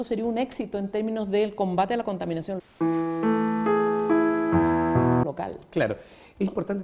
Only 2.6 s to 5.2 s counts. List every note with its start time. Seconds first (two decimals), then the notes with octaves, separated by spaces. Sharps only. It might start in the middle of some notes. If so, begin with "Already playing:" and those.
2.81 E3
3.23 A3
3.66 G#4
4.10 E4
4.52 E2
4.95 B2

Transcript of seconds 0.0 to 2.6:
sería un éxito en términos del combate a la contaminación